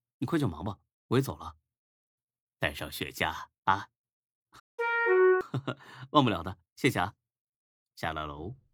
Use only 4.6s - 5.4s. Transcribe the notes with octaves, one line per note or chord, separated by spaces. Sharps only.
A#4
F#4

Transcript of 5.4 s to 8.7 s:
忘不了的，谢谢啊。下了楼，